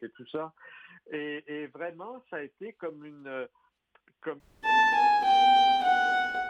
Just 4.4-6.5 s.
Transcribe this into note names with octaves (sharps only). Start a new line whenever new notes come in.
A5
G#5
G5
F#5